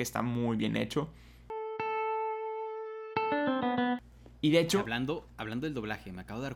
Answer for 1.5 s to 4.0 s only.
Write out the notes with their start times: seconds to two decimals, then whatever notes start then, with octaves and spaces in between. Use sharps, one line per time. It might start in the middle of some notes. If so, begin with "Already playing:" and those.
Already playing: A4
1.80 A4
3.17 A4
3.32 D4
3.47 C4
3.63 B3
3.78 B3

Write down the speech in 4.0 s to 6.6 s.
Y de hecho, Hablando, hablando del doblaje, me acabo de dar